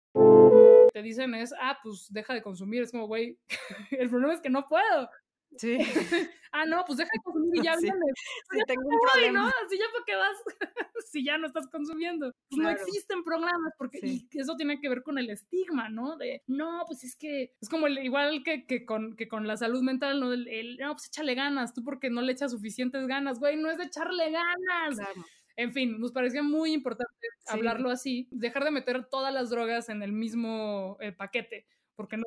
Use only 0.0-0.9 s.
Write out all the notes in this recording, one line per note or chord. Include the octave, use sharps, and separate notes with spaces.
G#2 C3 C4 F4 A4
A3 A4 B4